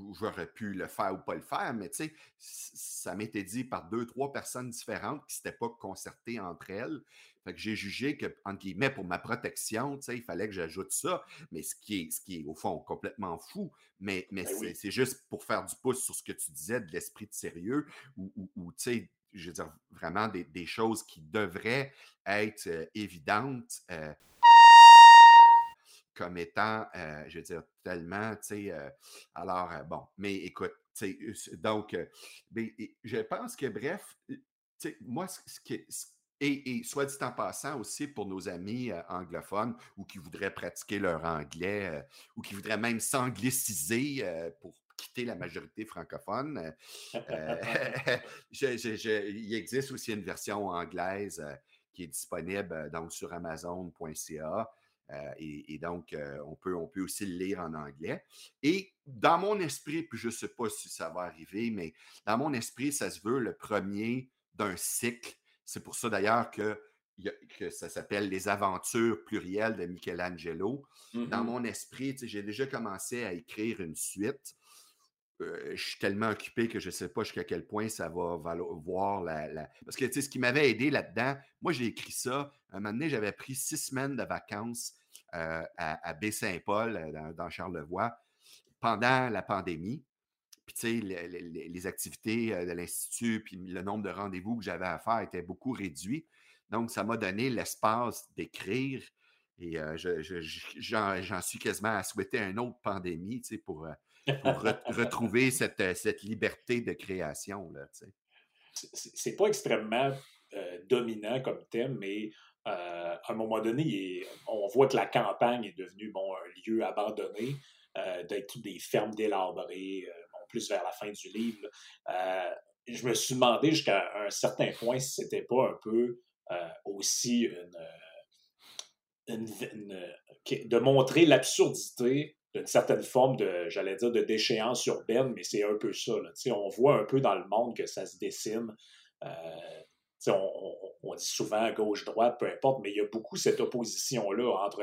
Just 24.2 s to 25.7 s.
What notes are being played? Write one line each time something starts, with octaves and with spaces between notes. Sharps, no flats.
A#5